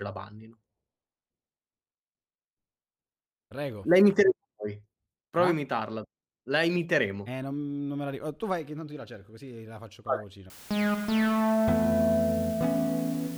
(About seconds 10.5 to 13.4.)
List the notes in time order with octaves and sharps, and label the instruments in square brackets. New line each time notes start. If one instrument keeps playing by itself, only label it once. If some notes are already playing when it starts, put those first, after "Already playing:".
[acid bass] G#3
A3
[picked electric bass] F2 E3 B3
E3 B3 C#4